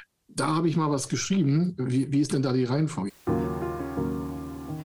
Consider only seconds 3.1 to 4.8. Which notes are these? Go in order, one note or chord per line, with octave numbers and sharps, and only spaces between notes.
D#2 C#3 F#3 A#3 F4
C#4
F4
C#4
D#2 C#3 F#3 A#3
D#3